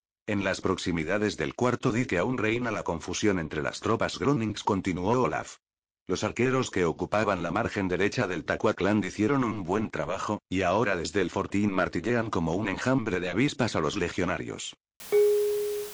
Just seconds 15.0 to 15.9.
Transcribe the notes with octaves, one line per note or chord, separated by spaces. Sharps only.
G#4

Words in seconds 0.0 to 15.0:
En las proximidades del cuarto dique aún reina la confusión entre las tropas Gronings, continuó Olaf. Los arqueros que ocupaban la margen derecha del Tacuaclán hicieron un buen trabajo, y ahora desde el fortín martillean como un enjambre de avispas a los legionarios.